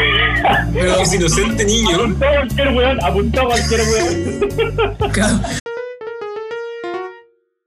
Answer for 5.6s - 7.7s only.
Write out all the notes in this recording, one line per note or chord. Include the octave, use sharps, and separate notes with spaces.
A#4
B4
A4
A#4
G#4
A4
A#4
F4
F#4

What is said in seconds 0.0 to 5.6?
Pero, Ese inocente niño. Apuntó a cualquier weón, apuntó a cualquier weón. claro,